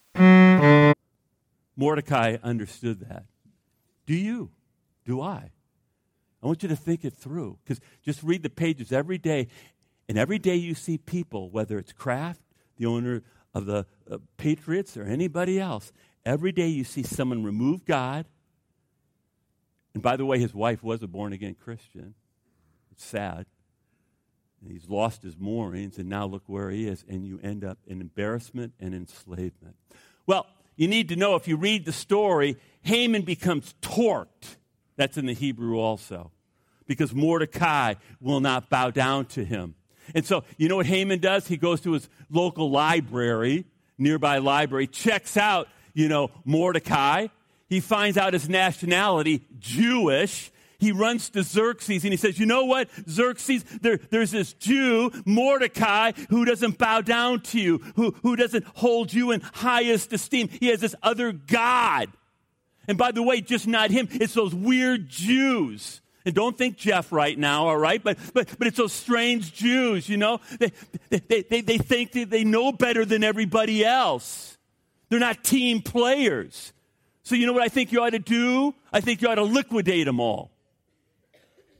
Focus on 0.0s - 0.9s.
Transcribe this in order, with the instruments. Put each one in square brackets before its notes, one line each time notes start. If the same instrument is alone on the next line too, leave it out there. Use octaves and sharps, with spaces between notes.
[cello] F#3
D3